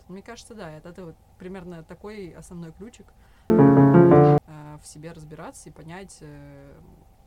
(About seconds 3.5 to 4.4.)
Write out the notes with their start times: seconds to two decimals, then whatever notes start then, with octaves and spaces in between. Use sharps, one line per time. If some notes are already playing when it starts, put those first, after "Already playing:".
Already playing: F3 A3
3.59 C#3
3.77 C#3
3.94 F3
4.11 D3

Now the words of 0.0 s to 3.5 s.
Мне кажется, да, это, это вот примерно такой основной ключик